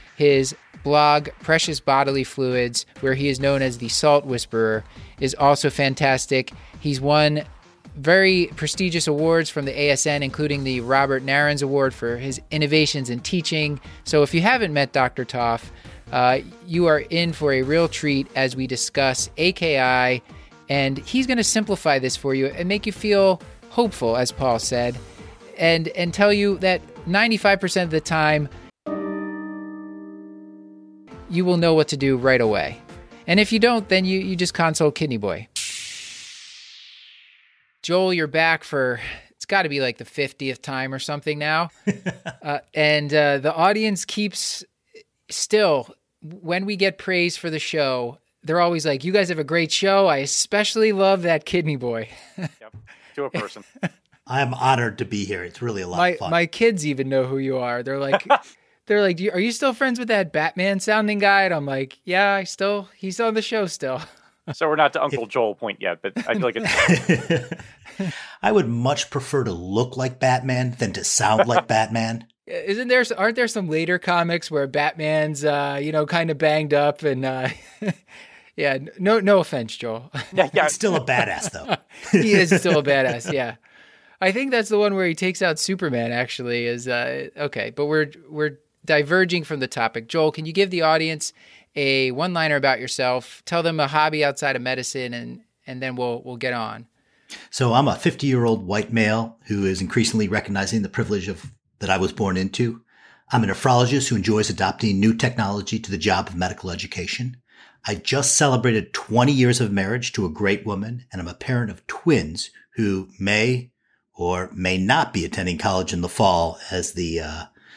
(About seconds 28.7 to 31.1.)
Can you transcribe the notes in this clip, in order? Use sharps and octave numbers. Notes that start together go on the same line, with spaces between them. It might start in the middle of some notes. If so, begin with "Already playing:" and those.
G3 D4 D#4 D5 D#5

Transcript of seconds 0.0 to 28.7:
his blog, Precious Bodily Fluids, where he is known as the Salt Whisperer, is also fantastic. He's won very prestigious awards from the ASN, including the Robert Narins Award for his innovations in teaching. So if you haven't met Dr. Topf, uh, you are in for a real treat as we discuss AKI and he's going to simplify this for you and make you feel hopeful, as Paul said, and, and tell you that 95% of the time